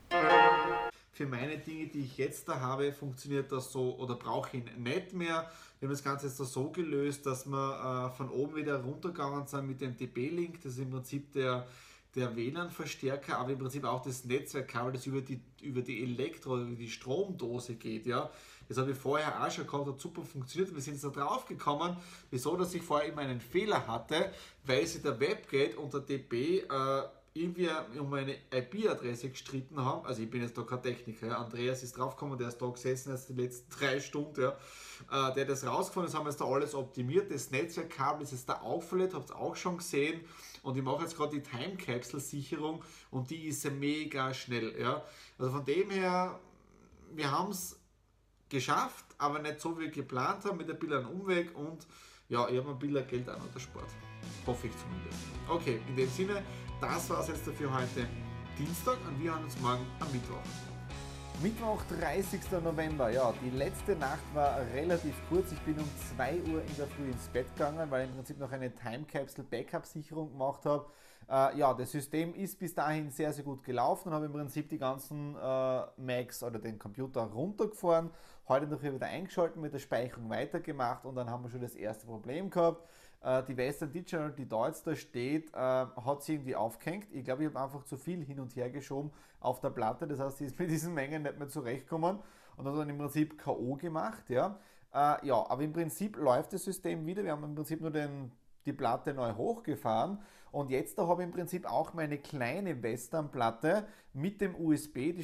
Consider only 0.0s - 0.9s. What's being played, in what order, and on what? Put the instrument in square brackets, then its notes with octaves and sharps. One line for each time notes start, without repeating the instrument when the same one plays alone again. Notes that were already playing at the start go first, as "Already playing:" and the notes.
[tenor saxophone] F3 [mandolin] F4
[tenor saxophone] D#3
[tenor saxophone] F3 [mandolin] A#4 F5 G#5